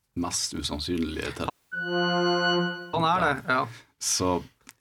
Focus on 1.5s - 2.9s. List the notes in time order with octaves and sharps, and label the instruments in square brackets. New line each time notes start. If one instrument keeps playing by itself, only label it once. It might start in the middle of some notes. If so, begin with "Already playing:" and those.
[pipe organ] F3 [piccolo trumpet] F#6